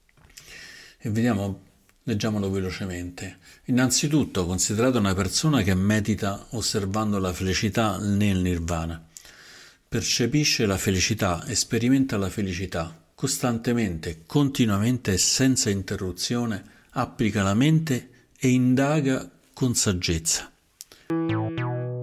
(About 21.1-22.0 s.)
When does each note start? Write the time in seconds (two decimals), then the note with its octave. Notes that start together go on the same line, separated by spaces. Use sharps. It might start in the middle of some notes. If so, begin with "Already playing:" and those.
Already playing: E3
21.29 A2
21.58 B2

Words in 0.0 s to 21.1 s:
E vediamo Leggiamolo velocemente. Innanzitutto, considerate una persona che medita osservando la felicità nel nirvana. Percepisce la felicità, sperimenta la felicità, costantemente, continuamente e senza interruzione, applica la mente e indaga con saggezza.